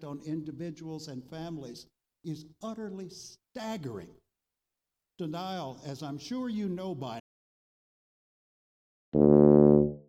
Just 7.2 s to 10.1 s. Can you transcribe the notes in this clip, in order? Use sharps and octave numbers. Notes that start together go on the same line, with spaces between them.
D2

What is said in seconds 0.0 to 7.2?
on individuals and families is utterly staggering. Denial, as I'm sure you know by